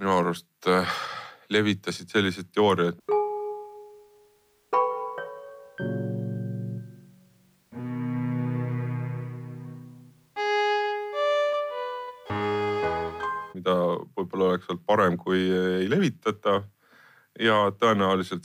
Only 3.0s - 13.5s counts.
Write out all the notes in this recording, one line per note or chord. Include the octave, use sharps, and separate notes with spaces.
G#4 G#5
A4 B4 G5 B5 C#6
C#5
A#2 C#3 F#3 G6
B2 D#3
G#4
D5
B4
G#2 G#4
E2 B4 D#5
C6 G6